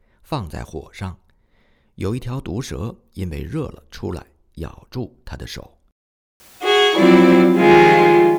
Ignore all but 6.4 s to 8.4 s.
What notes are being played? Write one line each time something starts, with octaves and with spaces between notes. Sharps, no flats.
F#4 G#4
F3 F#3 C4 E4 D5
D#3 F3 G3 G#3 F4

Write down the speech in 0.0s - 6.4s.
放在火上，有一条毒蛇因为热了出来，咬住他的手。